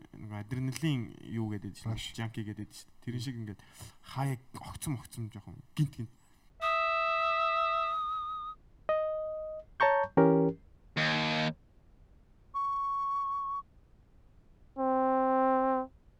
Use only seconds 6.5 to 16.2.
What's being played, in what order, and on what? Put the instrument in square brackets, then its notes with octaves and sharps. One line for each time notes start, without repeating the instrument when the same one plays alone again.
[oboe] E5 [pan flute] D#6
[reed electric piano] D#5
C#5 A5 A#5 C#6 G6
E3 C#4 G4 A#4
[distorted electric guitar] D#2
[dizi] C#6
[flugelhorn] C4